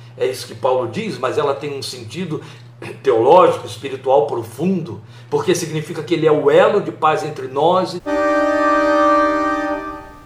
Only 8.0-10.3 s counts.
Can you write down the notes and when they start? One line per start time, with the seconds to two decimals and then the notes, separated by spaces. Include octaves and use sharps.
8.06 D4 D#4 G4 D5 D#5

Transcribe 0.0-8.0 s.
É isso que Paulo diz, mas ela tem um sentido teológico, espiritual profundo, porque significa que ele é o elo de paz entre nós e